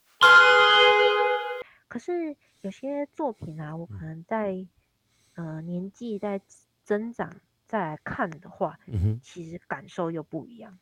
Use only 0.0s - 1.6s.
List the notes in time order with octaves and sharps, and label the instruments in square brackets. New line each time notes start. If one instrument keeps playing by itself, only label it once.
[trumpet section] G#4 [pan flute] B4 [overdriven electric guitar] C6 [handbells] F6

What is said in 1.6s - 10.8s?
可是有些作品啊，我可嗯能在呃年纪在增长再来看的话，嗯，其实感受又不一样。